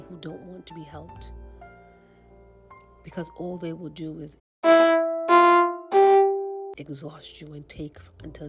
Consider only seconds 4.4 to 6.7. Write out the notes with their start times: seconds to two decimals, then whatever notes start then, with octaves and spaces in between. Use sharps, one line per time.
4.65 E4
5.29 F4
5.93 G4